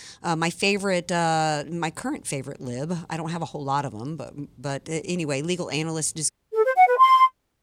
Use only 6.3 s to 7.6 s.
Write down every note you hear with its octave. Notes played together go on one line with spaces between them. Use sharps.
A4
C5
F#5
B4
C6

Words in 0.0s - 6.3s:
uh, my favorite, uh, my current favorite lib. I don't have a whole lot of them, but but uh, anyway, legal analyst is